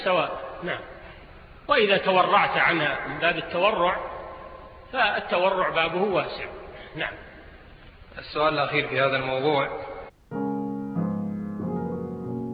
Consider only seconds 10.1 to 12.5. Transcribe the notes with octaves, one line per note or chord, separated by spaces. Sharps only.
C#3 G#3 C#4 A#4
G#2 F3 B3 F4
F#2 C#3 F3 A#3 F#4
G#4
A#4
B4
F#4
B2 A#3 C#4